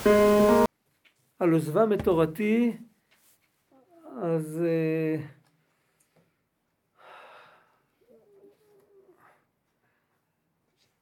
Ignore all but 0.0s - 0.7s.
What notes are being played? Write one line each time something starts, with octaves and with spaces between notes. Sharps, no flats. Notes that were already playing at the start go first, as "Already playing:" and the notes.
G#3
G#3
A#3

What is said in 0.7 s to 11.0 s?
על עוזבם את תורתי, אז